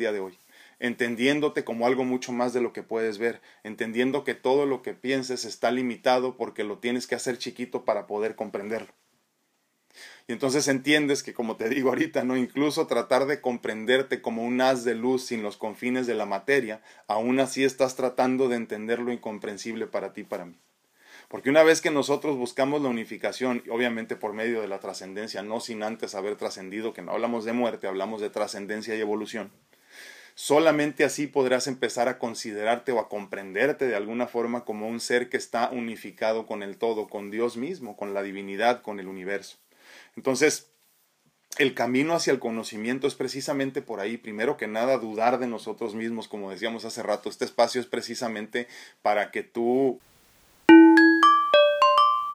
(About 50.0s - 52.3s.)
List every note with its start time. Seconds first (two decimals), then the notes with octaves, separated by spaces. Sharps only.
50.69 E4
50.97 G#6
51.23 D6
51.54 D5
51.82 C6
51.98 D6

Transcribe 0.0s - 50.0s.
día de hoy entendiéndote como algo mucho más de lo que puedes ver, entendiendo que todo lo que pienses está limitado porque lo tienes que hacer chiquito para poder comprenderlo. Y entonces entiendes que, como te digo ahorita, no incluso tratar de comprenderte como un haz de luz sin los confines de la materia, aún así estás tratando de entender lo incomprensible para ti y para mí. Porque una vez que nosotros buscamos la unificación, obviamente por medio de la trascendencia, no sin antes haber trascendido, que no hablamos de muerte, hablamos de trascendencia y evolución, Solamente así podrás empezar a considerarte o a comprenderte de alguna forma como un ser que está unificado con el todo, con Dios mismo, con la divinidad, con el universo. Entonces, el camino hacia el conocimiento es precisamente por ahí. Primero que nada, dudar de nosotros mismos, como decíamos hace rato. Este espacio es precisamente para que tú